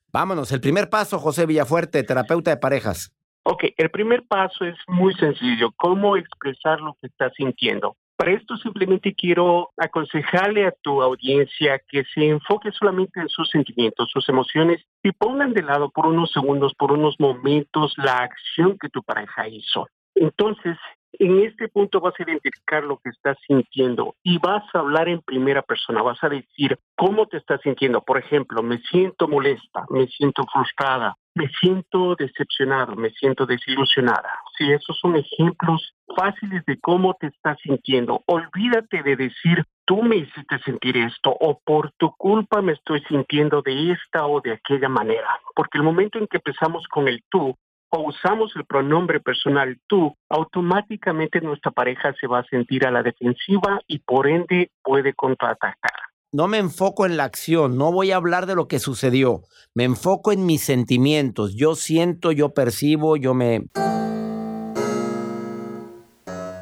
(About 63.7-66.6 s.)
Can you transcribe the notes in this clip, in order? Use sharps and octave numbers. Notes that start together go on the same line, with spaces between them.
A1 G4
A#2 C#3 G#3
F#2